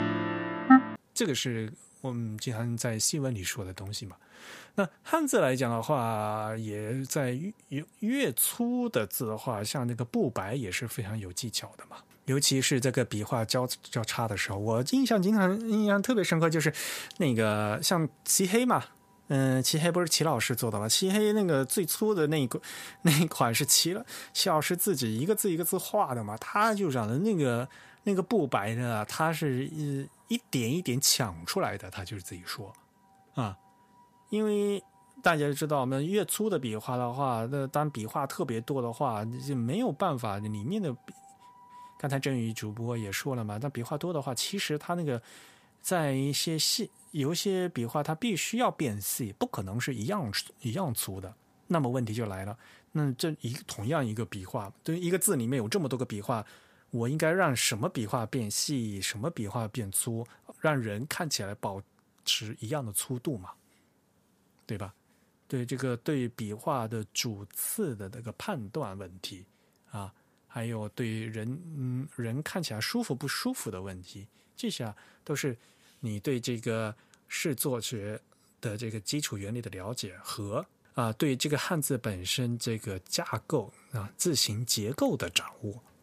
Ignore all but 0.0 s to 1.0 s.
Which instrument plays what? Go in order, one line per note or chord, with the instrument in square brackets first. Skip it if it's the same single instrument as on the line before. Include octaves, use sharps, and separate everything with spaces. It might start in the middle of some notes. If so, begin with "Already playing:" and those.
Already playing: [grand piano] A2 F3 D4
[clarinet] C4